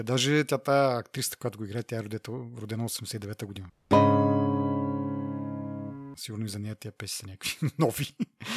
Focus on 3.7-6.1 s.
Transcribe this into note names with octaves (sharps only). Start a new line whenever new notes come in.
G#2 C#3 C#4 D4 D#5 B5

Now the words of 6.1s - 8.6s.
Сигурно и за нея тия песни са някакви нови.